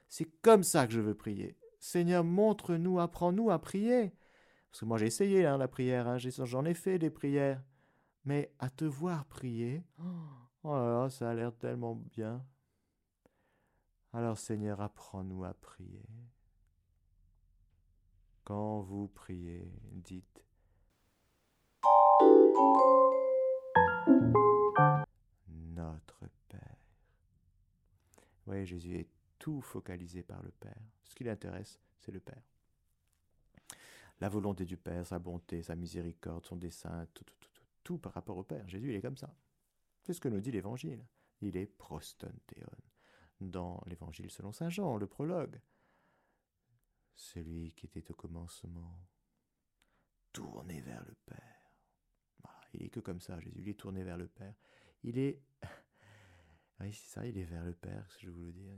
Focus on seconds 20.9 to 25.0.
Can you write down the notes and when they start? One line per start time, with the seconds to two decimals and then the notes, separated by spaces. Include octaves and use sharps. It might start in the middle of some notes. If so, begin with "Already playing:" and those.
21.83 D5 G5 G#5 A#5 C6
22.19 D4 E4 F#4 G4 A4 B4
22.55 C#4 C#5 G5 A5 B5
22.75 C5 C#5 C6
23.12 C5
23.75 F2 B4 A5 A#5 G#6
23.88 F6
24.07 C4 C#4 E4
24.21 E2 A#2
24.35 G#4 C6
24.76 D3 C5 F#5 A5 D6 G6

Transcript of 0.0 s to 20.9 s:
C'est comme ça que je veux prier. Seigneur, montre-nous, apprends-nous à prier. Parce que moi j'ai essayé hein, la prière, hein, j'en ai, fait des prières. Mais à te voir prier, oh là là, ça a l'air tellement bien. Alors Seigneur, apprends-nous à prier. Quand vous priez, dites